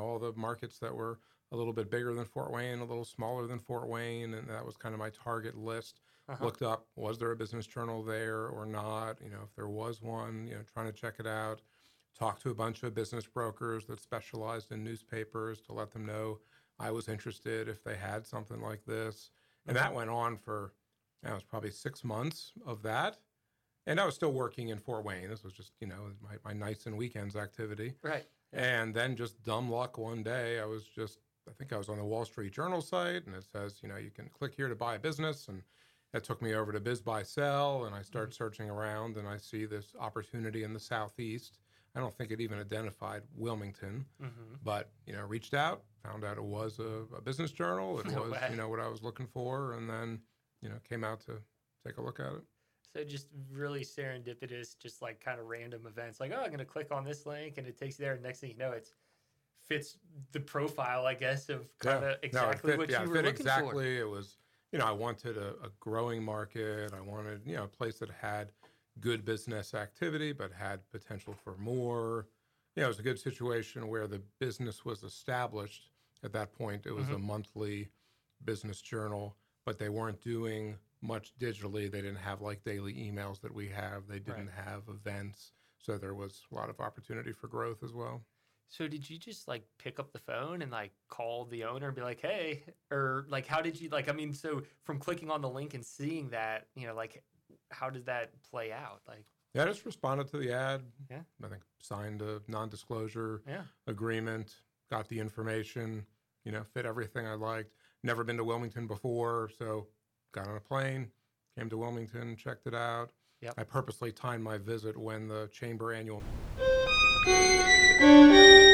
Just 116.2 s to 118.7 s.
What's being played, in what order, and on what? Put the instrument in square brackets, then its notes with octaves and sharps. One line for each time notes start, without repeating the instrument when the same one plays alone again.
[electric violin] C5
D#6
F#4 C7
B6
D4 C#5
G4 A#6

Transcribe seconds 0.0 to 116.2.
all the markets that were a little bit bigger than Fort Wayne, a little smaller than Fort Wayne, and that was kind of my target list. Uh-huh. Looked up was there a business journal there or not? You know, if there was one, you know, trying to check it out talked to a bunch of business brokers that specialized in newspapers to let them know I was interested if they had something like this. And that went on for, that was probably six months of that. And I was still working in Fort Wayne. This was just, you know, my, my nights and weekends activity. Right. And then just dumb luck one day, I was just, I think I was on the Wall Street Journal site and it says, you know, you can click here to buy a business. And it took me over to BizBuySell and I start mm-hmm. searching around and I see this opportunity in the Southeast I don't think it even identified Wilmington, mm-hmm. but you know, reached out, found out it was a, a business journal. It no was way. you know what I was looking for, and then you know came out to take a look at it. So just really serendipitous, just like kind of random events. Like, oh, I'm going to click on this link, and it takes you there. And next thing you know, it's fits the profile, I guess, of kind of exactly no, it fit, what yeah, you were looking exactly. It was, you know, I wanted a, a growing market. I wanted, you know, a place that had good business activity, but had potential for more. You know, it was a good situation where the business was established. At that point, it was Mm-hmm. a monthly business journal, but they weren't doing much digitally. They didn't have like daily emails that we have. They didn't Right. have events. So there was a lot of opportunity for growth as well. So did you just like pick up the phone and like call the owner and be like, "Hey," or like how did you like? I mean, so from clicking on the link and seeing that, you know, like how did that play out? Like, Yeah, I just responded to the ad. Yeah. I think signed a non-disclosure yeah, agreement, got the information, you know, fit everything I liked. Never been to Wilmington before, so got on a plane, came to Wilmington, checked it out. Yep. I purposely timed my visit when the chamber annual